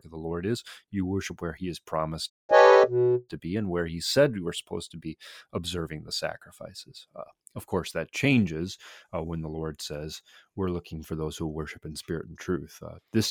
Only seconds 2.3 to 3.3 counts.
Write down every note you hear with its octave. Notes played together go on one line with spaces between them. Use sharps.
G4 A4 B4 C#5 D#5 G#5
B2